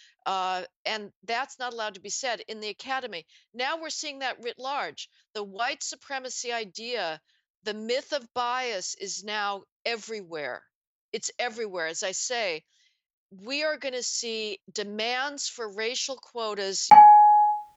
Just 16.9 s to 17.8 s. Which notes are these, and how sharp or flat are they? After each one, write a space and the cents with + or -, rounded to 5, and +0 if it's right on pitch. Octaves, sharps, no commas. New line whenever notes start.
G#5 +15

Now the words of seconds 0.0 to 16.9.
Uh, and that's not allowed to be said in the academy. Now we're seeing that writ large. The white supremacy idea, the myth of bias is now everywhere it's everywhere. As I say, we are going to see demands for racial quotas.